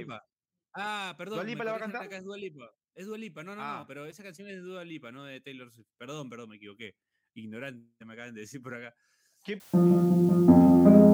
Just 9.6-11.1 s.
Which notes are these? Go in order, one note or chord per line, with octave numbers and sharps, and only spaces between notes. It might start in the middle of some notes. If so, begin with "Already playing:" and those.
F3
F3
F3
F3
F2
F3
G#3